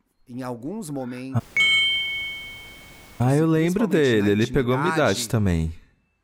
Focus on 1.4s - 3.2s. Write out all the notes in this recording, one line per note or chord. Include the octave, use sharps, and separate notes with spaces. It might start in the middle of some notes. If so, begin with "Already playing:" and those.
C#7 G7